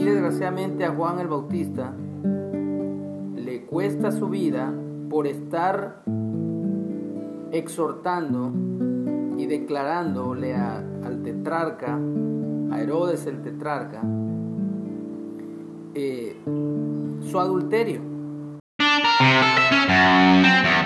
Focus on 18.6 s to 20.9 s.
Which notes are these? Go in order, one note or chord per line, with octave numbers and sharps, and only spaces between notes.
D4
A#4
C3
A4
E5
C#4
F#2
C4
E2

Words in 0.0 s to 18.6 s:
desgraciadamente a Juan el Bautista le cuesta su vida por estar exhortando y declarándole al tetrarca, a Herodes el tetrarca, eh, su adulterio,